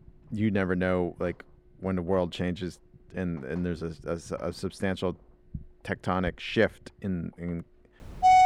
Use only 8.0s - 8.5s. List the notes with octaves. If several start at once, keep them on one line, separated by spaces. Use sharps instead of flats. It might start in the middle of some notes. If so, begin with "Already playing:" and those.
F#5